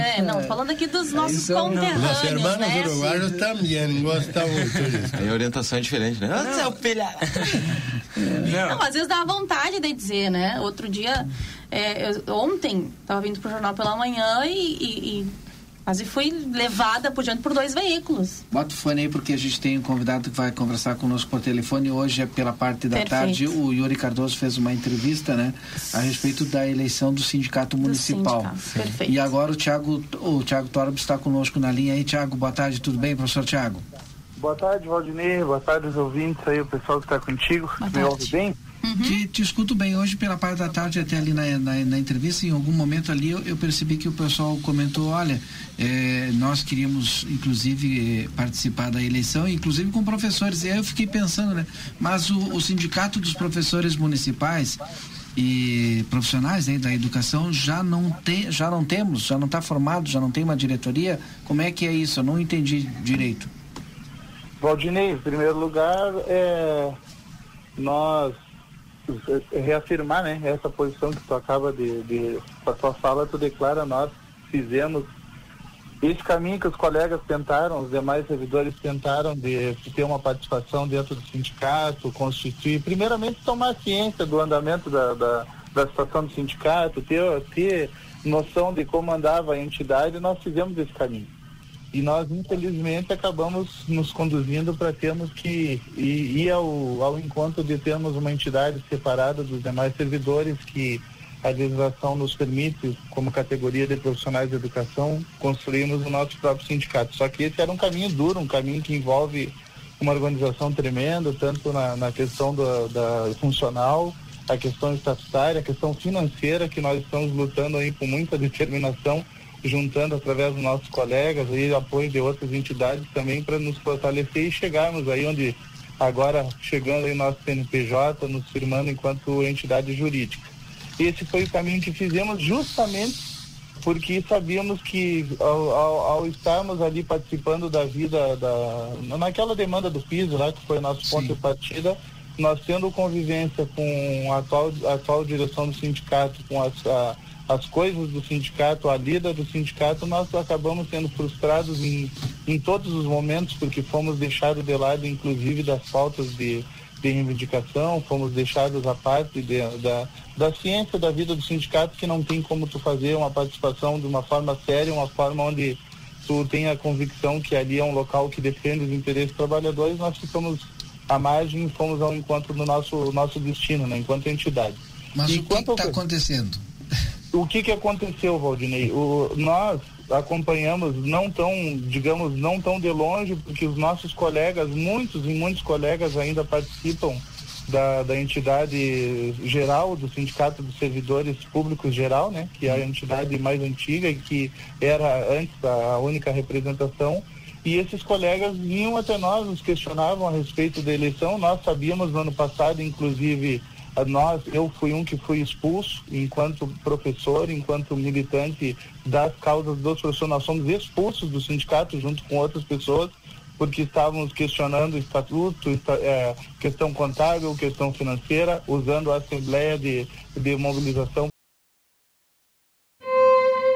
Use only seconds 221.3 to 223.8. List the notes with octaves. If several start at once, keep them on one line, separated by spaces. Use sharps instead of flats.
C5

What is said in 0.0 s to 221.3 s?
é? É, não, É. falando aqui dos Aí nossos são- Não. Los conterrâneos, hermanos né? uruguaios também gostam muito disso. Tem orientação diferente, né? Ah, seu filho. Não, às vezes dá vontade de dizer, né? Outro dia, é, eu- ontem, tava vindo pro jornal pela manhã e, e- e Quase fui levada por diante por dois veículos. Bota o fone aí porque a gente tem um convidado que vai conversar conosco por telefone. Hoje é pela parte da Perfeito. tarde. O Yuri Cardoso fez uma entrevista, né? A respeito da eleição do sindicato municipal. sindicato, perfeito. E agora o Tiago o Tiago Torb está conosco na linha aí. Tiago, boa tarde, tudo bem, professor Tiago? Boa tarde, Valdinei. Boa tarde, os ouvintes aí, o pessoal que está contigo. Boa Me tarde. ouve bem? Te, te escuto bem hoje pela parte da tarde, até ali na, na, na entrevista, em algum momento ali eu, eu percebi que o pessoal comentou, olha, eh, nós queríamos inclusive eh, participar da eleição, inclusive com professores. E aí eu fiquei pensando, né? Mas o, o sindicato dos professores municipais e profissionais né, da educação já não tem, já não temos, já não está formado, já não tem uma diretoria. Como é que é isso? Eu não entendi direito. Valdinei, em primeiro lugar, é, nós é, reafirmar né, essa posição que tu acaba de, de. Com a tua fala, tu declara, nós fizemos esse caminho que os colegas tentaram, os demais servidores tentaram de, de ter uma participação dentro do sindicato, constituir, primeiramente tomar ciência do andamento da, da, da situação do sindicato, ter, ter noção de como andava a entidade, nós fizemos esse caminho. E nós, infelizmente, acabamos nos conduzindo para termos que ir, ir ao, ao encontro de termos uma entidade separada dos demais servidores que a legislação nos permite, como categoria de profissionais de educação, construirmos o nosso próprio sindicato. Só que esse era um caminho duro, um caminho que envolve uma organização tremenda, tanto na, na questão da, da funcional, a questão estatutária, a questão financeira, que nós estamos lutando aí com muita determinação, juntando através dos nossos colegas e apoio de outras entidades também para nos fortalecer e chegarmos aí onde agora chegando aí nosso CNPJ, nos firmando enquanto entidade jurídica. Esse foi o caminho que fizemos justamente porque sabíamos que ao, ao, ao estarmos ali participando da vida da naquela demanda do piso lá que foi nosso ponto Sim. de partida nós tendo convivência com a atual, a atual direção do sindicato com as, a, as coisas do sindicato, a lida do sindicato, nós acabamos sendo frustrados em, em todos os momentos, porque fomos deixados de lado, inclusive, das faltas de, de reivindicação, fomos deixados à parte de, da, da ciência da vida do sindicato, que não tem como tu fazer uma participação de uma forma séria, uma forma onde tu tem a convicção que ali é um local que defende os interesses dos trabalhadores, nós ficamos à margem e fomos ao encontro do nosso, nosso destino, né, enquanto entidade. Mas Enquanto o que está acontecendo? O que que aconteceu, Valdinei? O, nós acompanhamos não tão, digamos, não tão de longe, porque os nossos colegas, muitos e muitos colegas ainda participam da, da entidade geral, do Sindicato dos Servidores Públicos Geral, né? Que é a entidade mais antiga e que era antes a única representação. E esses colegas vinham até nós, nos questionavam a respeito da eleição. Nós sabíamos no ano passado, inclusive, nós, eu fui um que fui expulso enquanto professor, enquanto militante das causas dos professores. Nós somos expulsos do sindicato junto com outras pessoas porque estávamos questionando o estatuto, esta- eh, questão contábil, questão financeira, usando a Assembleia de, de Mobilização